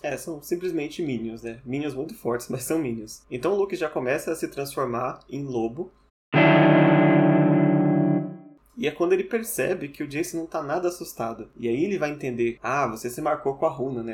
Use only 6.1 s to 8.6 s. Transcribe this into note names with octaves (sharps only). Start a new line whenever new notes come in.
D3 D#3 F#3 D4 E4